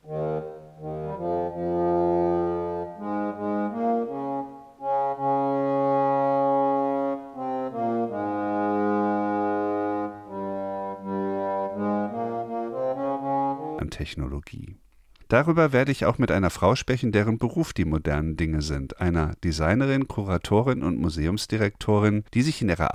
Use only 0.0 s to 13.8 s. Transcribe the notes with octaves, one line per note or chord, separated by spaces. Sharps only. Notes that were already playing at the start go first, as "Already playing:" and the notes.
D#2 D#3
D#2 D#3
G3
F2 F3
F2 F3
G#2 G#3
G3
G#2 G#3
A#2 A#3
C#3 C#4
C#3 C#4
C#3 C#4
C3 C4
A#2 A#3
G#2 G#3
G2 G3
G2 G3
G#2 G#3
A#2 A#3
A#2 A#3
C3 C4
C#3 C#4
C#3 C#4
D#3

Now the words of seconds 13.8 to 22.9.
an Technologie? Darüber werde ich auch mit einer Frau sprechen, deren Beruf die modernen Dinge sind, einer Designerin, Kuratorin und Museumsdirektorin, die sich in ihrer